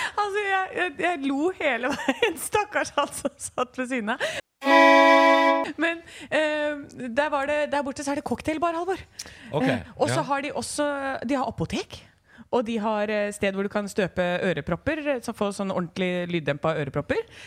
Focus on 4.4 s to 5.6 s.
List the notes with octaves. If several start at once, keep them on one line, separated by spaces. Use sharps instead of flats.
C#4 E4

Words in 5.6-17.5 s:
Men eh, der, var det, der borte så er det cocktailbar, Halvor. Okay, Eh, og så ja. har de også De har apotek. Og de har eh, sted hvor du kan støpe ørepropper, eh, så få sånn ordentlig lyddempa ørepropper.